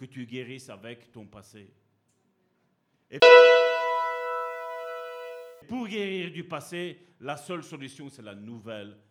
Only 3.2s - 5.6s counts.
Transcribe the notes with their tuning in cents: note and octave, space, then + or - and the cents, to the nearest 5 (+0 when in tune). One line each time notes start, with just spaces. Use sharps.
B4 +0 E5 +0